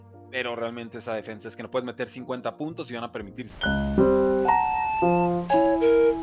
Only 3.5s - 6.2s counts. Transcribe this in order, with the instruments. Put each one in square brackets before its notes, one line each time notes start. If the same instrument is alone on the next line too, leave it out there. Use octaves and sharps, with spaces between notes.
[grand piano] C#2 F#6 G7
G3 C4
[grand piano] F#5 A#5 [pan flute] A5
[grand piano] F3
[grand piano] E4 G#5 [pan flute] C#5
[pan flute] A#4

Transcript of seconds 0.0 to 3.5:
pero realmente esa defensa es que no puedes meter 50 puntos y van a permitir